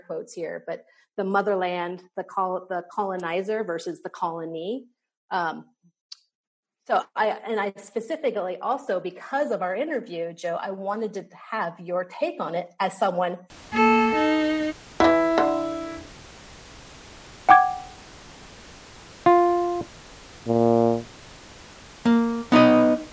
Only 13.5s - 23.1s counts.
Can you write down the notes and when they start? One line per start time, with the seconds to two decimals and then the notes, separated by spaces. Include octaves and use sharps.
13.73 A#3 A4
14.15 D#4
15.00 D3 E3 E4
15.38 D3
17.49 F#5 G5 D6 G#6
19.26 F4
20.47 A#2
22.05 A#3
22.52 B3 D#4 B4 D#5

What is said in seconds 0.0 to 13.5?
quotes here, but the motherland, the call the colonizer versus the colony. Um, so I and I specifically also because of our interview, Joe, I wanted to have your take on it as someone